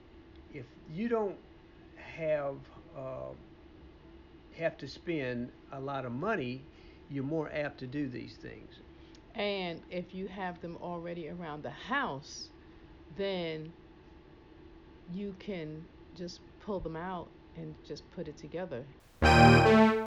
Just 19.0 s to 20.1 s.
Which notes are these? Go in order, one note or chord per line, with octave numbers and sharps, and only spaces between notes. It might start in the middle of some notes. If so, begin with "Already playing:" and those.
D#2 A#2 G5 D#7
A3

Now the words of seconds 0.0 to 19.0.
if you don't have uh, have to spend a lot of money, you're more apt to do these things. And if you have them already around the house, then you can just pull them out and just put it together